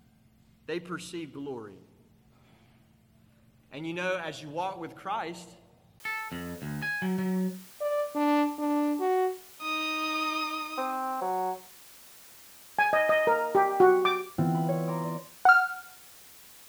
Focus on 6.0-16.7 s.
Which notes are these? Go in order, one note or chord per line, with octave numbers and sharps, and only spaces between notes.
A4
F2
D2
G#5
F#3
F#3
D5
D4
D4
F#4
D#4 D#6
C4
F#3
G#5
D#5
D#5
A#4
G4
F#4
D6
E3 B3 C4 E4 F4
B5
C#5
A#5 C6 D6
D5 D6
F#5 F6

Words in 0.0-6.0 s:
They perceive glory. And you know, as you walk with Christ,